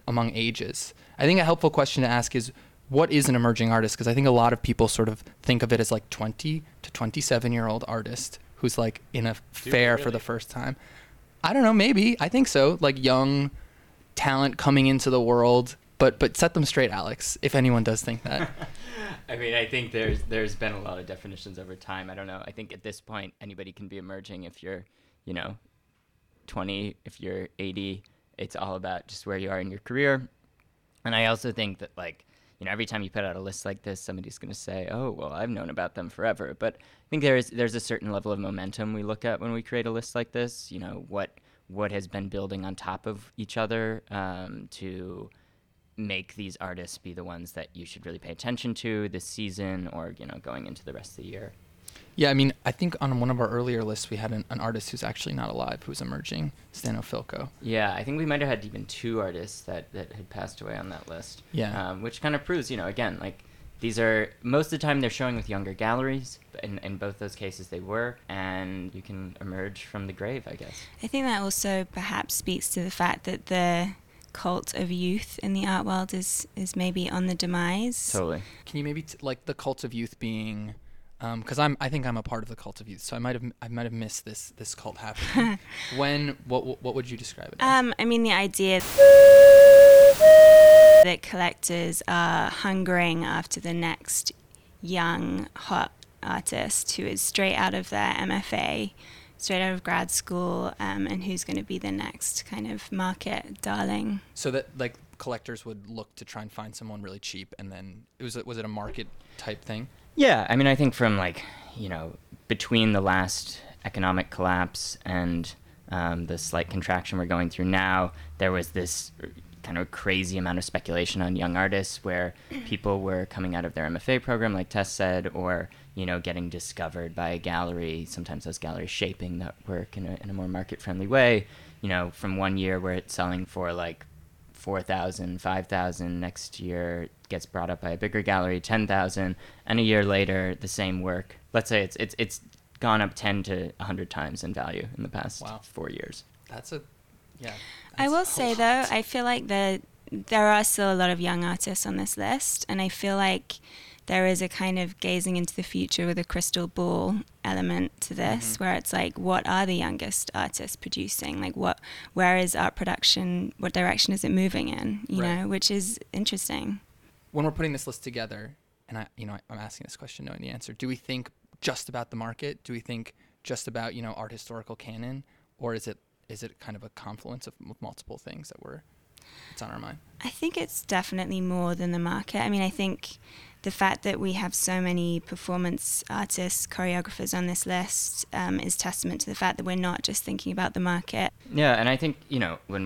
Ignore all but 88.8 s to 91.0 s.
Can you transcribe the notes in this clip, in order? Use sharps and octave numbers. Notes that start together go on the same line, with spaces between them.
C#5
D#5